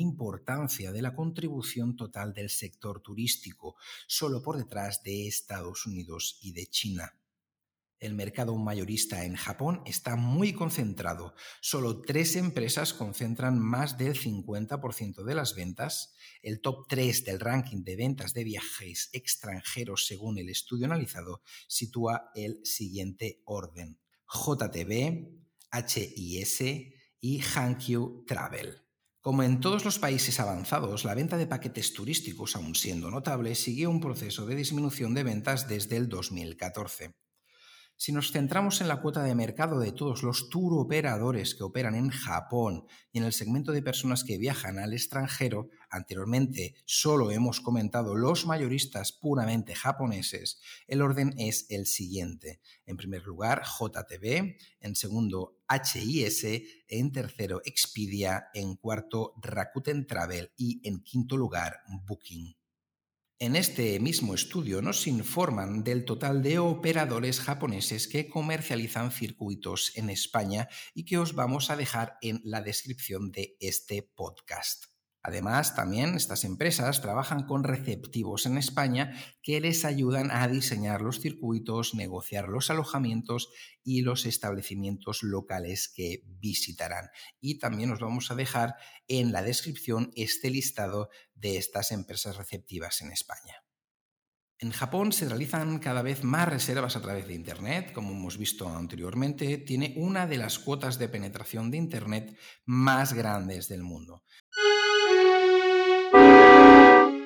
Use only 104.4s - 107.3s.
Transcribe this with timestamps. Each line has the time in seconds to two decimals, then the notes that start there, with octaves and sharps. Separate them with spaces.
104.52 G#4 F#6
105.04 F#4
106.13 B3 C#4 D#4 G4 G#4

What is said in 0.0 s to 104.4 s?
importancia de la contribución total del sector turístico, solo por detrás de Estados Unidos y de China. El mercado mayorista en Japón está muy concentrado. Solo tres empresas concentran más del 50% de las ventas. El top 3 del ranking de ventas de viajes extranjeros según el estudio analizado sitúa el siguiente orden. JTB, HIS y Hankyu Travel. Como en todos los países avanzados, la venta de paquetes turísticos, aun siendo notable, siguió un proceso de disminución de ventas desde el 2014. Si nos centramos en la cuota de mercado de todos los tour operadores que operan en Japón y en el segmento de personas que viajan al extranjero, anteriormente solo hemos comentado los mayoristas puramente japoneses, el orden es el siguiente. En primer lugar, JTB, en segundo, HIS, en tercero, Expedia, en cuarto, Rakuten Travel y en quinto lugar, Booking. En este mismo estudio nos informan del total de operadores japoneses que comercializan circuitos en España y que os vamos a dejar en la descripción de este podcast. Además, también estas empresas trabajan con receptivos en España que les ayudan a diseñar los circuitos, negociar los alojamientos y los establecimientos locales que visitarán. Y también os vamos a dejar en la descripción este listado de estas empresas receptivas en España. En Japón se realizan cada vez más reservas a través de Internet, como hemos visto anteriormente, tiene una de las cuotas de penetración de Internet más grandes del mundo.